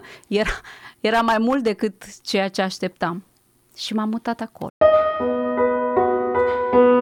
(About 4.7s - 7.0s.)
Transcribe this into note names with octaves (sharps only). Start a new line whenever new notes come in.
D#5
B3
B4
F#4
B4
B3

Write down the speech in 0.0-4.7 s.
Era, era mai mult decât ceea ce așteptam. Și m-am mutat acolo.